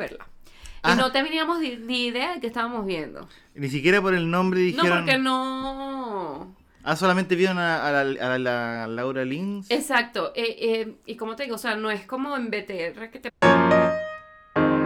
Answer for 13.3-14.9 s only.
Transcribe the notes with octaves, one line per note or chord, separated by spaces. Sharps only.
F#2 F3 A#3 C#4 C#5
D#5
F2 D#3 G#3 C4